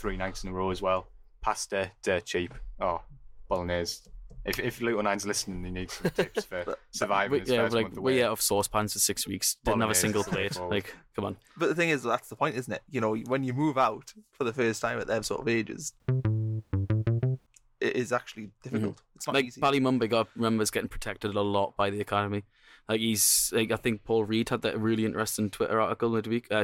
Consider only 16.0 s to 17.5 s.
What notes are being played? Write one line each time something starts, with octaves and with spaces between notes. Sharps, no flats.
C3
A2
G2
A2
A#2
C3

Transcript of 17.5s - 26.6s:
it is actually difficult. It's not like easy. Bali Mumba got remembers getting protected a lot by the academy. Like he's like I think Paul Reed had that really interesting Twitter article midweek, uh,